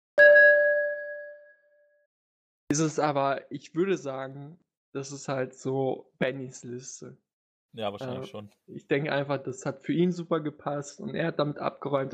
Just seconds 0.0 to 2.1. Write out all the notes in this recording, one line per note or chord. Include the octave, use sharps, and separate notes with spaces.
D5 G#6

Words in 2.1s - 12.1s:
ist es aber, ich würde sagen, das ist halt so Bennys Liste. Ja, wahrscheinlich äh, schon. Ich denke einfach, das hat für ihn super gepasst und er hat damit abgeräumt.